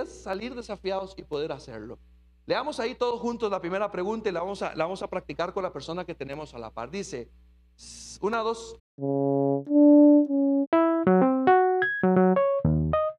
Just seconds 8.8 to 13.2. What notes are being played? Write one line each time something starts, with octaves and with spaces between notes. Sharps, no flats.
C#3
D4
C#4
E4
F#3
C4
F#4
G#6
F#3
F#3
C#5
D#2
D#5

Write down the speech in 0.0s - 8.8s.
es salir desafiados y poder hacerlo. Leamos ahí todos juntos la primera pregunta y la vamos a, la vamos a practicar con la persona que tenemos a la par. Dice, una, dos